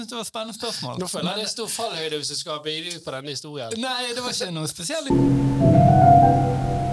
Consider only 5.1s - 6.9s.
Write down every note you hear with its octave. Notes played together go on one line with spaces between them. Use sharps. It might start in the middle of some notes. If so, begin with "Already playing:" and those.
Already playing: C#2 C3 F3 A#3 C#4 A5
G1 F2 C3 D#3 G3 E5
F5
F#5
F5
G5